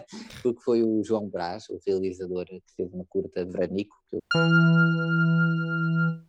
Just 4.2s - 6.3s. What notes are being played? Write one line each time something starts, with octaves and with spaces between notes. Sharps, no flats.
E3 F6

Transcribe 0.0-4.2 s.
Porque foi o João Brás, o realizador, que fez uma curta de Veranico, que eu